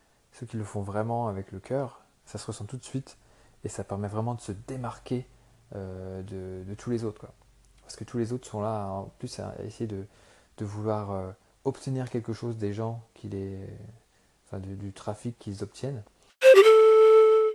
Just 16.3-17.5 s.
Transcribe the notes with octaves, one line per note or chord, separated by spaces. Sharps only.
C5
G4
A4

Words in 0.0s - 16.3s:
ceux qui le font vraiment avec le cœur, ça se ressent tout de suite et ça permet vraiment de se démarquer euh, de, tous les autres. Parce que tous les autres sont là en plus à essayer de, de vouloir euh, obtenir quelque chose des gens qui les enfin du trafic qu'ils obtiennent